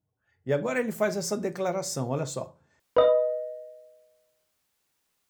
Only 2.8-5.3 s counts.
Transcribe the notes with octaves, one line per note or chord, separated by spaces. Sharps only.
B4 D#5